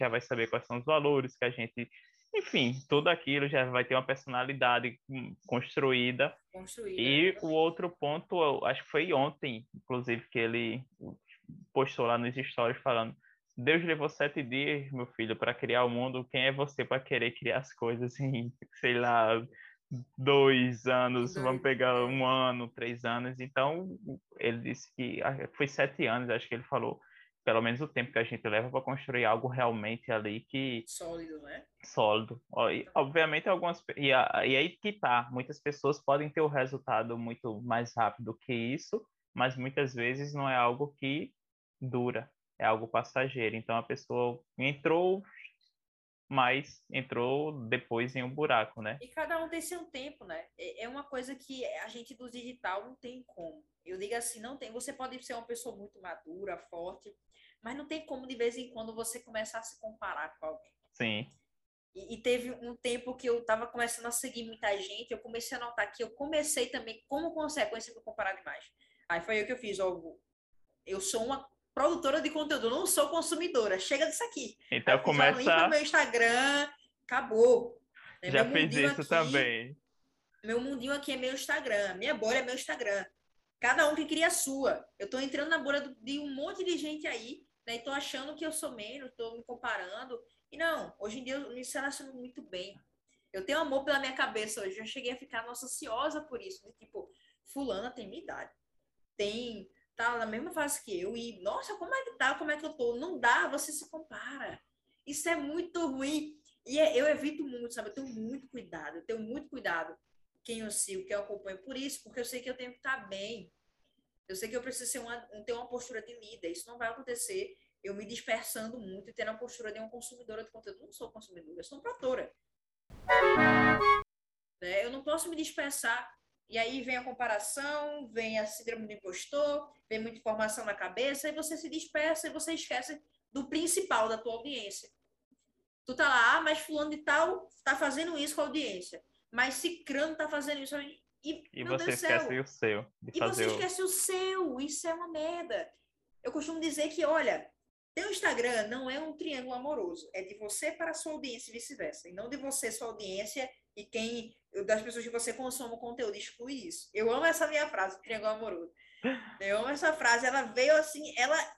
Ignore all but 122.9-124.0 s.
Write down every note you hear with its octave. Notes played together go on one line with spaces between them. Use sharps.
A#4 C#5 D5 F#5 A#5 B5
F#4 G#4 A4 C#5
A#2 D3 G#3 B3 C#4 D#4
G#4 C#6